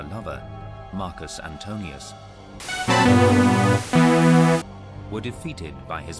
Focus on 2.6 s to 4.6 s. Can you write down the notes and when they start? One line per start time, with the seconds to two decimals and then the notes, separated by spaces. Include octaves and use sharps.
2.68 F#5
2.88 A#2 F#3 C4 A5 B5
3.05 G2 A#2 B3
3.93 E3 B3